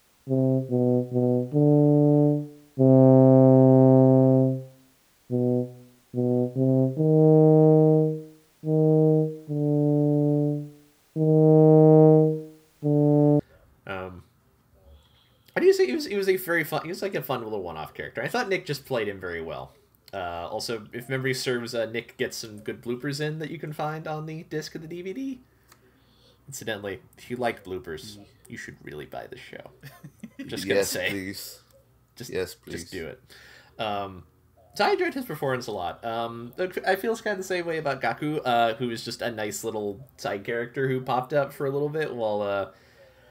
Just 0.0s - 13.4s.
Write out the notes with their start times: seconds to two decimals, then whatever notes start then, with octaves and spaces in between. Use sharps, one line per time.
0.28 C3
0.70 B2
1.13 B2
1.54 D3
2.80 C3
5.31 B2
6.15 B2
6.56 C3
6.98 D#3
8.65 D#3
9.49 D3
11.17 D#3
12.84 D3